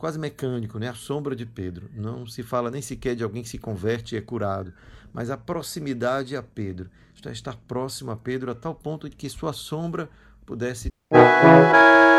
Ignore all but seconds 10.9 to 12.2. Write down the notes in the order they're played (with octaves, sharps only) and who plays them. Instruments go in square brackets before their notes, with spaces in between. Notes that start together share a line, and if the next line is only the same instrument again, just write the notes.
[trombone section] B2 D#3 [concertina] F#4 B4 E5 G#5
[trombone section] C#3 E3
[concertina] E4 A#4 C#5 G#5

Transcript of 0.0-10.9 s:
quase mecânico, né? a sombra de Pedro. Não se fala nem sequer de alguém que se converte e é curado, mas a proximidade a Pedro. Está estar próximo a Pedro a tal ponto de que sua sombra pudesse